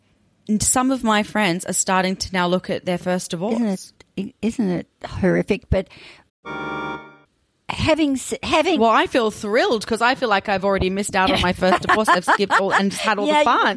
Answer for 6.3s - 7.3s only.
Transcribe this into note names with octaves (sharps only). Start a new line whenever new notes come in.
D2 D#3 G3 A#4 C#6 D6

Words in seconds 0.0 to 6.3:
and Some of my friends are starting to now look at their first divorce. isn't it isn't it horrific but